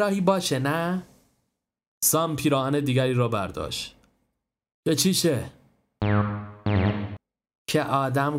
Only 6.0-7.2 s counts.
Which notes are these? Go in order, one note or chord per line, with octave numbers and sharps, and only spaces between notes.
G#2
G#2
F#2
G#2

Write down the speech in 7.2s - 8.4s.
که آدم